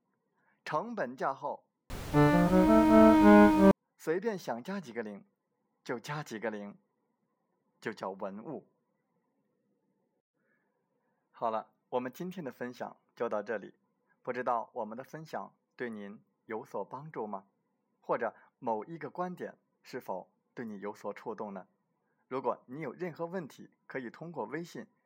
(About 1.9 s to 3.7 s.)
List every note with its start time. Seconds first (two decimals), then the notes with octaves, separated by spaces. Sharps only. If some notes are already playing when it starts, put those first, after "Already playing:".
2.14 D3 D4
2.32 F3
2.49 F#3 D#4
2.67 A3
2.85 A3
3.20 G#3
3.56 G3